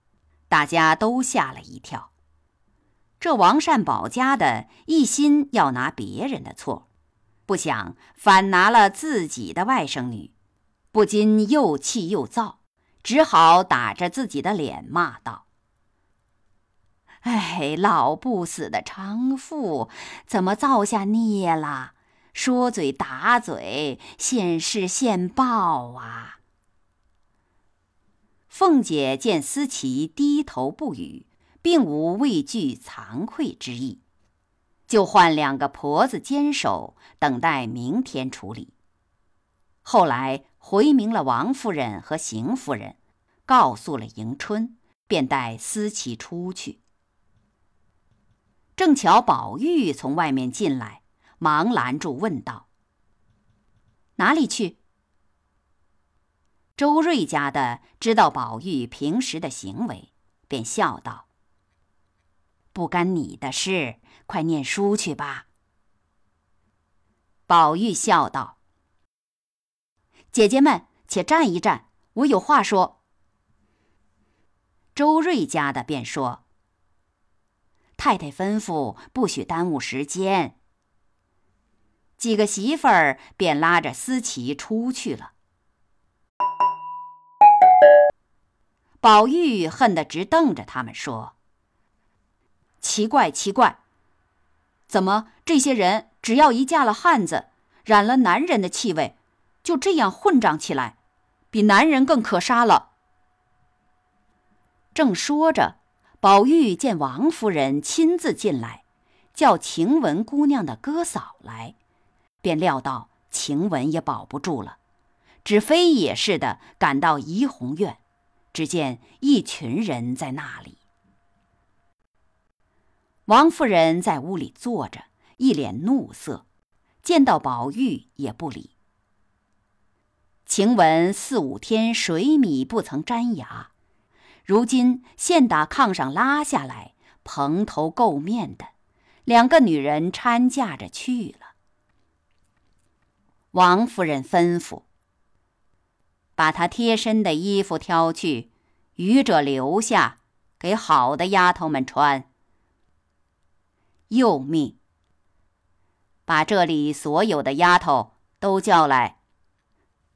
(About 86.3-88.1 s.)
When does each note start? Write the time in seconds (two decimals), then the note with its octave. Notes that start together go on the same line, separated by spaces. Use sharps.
86.40 B5
86.60 B5
87.41 G#5
87.62 F#5
87.82 D5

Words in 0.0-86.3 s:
大家都吓了一跳。这王善保家的一心要拿别人的错，不想反拿了自己的外甥女，不禁又气又躁，只好打着自己的脸骂道：“哎，老不死的娼妇，怎么造下孽了？说嘴打嘴，现世现报啊！”凤姐见思琪低头不语，并无畏惧惭愧之意，就换两个婆子坚守，等待明天处理。后来回明了王夫人和邢夫人，告诉了迎春，便带思琪出去。正巧宝玉从外面进来，忙拦住问道：“哪里去？”周瑞家的知道宝玉平时的行为，便笑道：“不干你的事，快念书去吧。”宝玉笑道：“姐姐们，且站一站，我有话说。”周瑞家的便说：“太太吩咐，不许耽误时间。”几个媳妇儿便拉着思琪出去了。